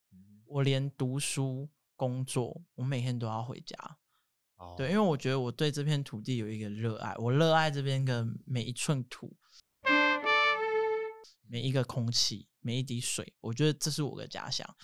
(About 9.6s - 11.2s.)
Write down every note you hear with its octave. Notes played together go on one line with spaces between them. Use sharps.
D4 C5
A4 D5